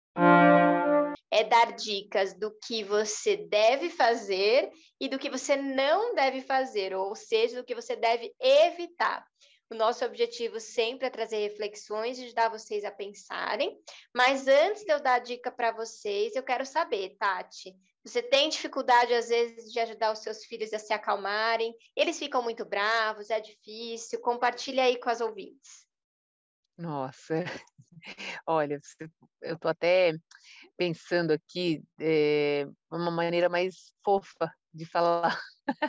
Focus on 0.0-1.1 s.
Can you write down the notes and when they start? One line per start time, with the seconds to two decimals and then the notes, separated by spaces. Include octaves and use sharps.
0.18 F3 D4
0.40 D4
0.61 D4
0.82 D4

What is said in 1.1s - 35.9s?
é dar dicas do que você deve fazer e do que você não deve fazer, ou seja, do que você deve evitar. O nosso objetivo sempre é trazer reflexões e ajudar vocês a pensarem. Mas antes de eu dar a dica para vocês, eu quero saber, Tati, você tem dificuldade às vezes de ajudar os seus filhos a se acalmarem? Eles ficam muito bravos, é difícil? Compartilha aí com as ouvintes. Nossa, olha, eu estou até pensando aqui é, uma maneira mais fofa de falar,